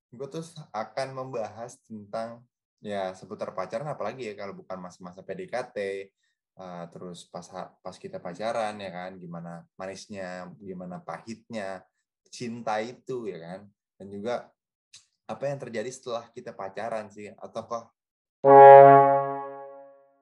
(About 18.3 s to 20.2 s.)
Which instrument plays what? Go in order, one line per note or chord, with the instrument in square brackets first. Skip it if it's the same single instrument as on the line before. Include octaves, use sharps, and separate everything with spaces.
[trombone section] C#3 C#4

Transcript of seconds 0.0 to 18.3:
gue tuh akan membahas tentang ya seputar pacaran apalagi ya kalau bukan masa-masa PDKT, uh, terus pas pas kita pacaran ya kan gimana manisnya gimana pahitnya cinta itu ya kan. Dan juga apa yang terjadi setelah kita pacaran sih atau kok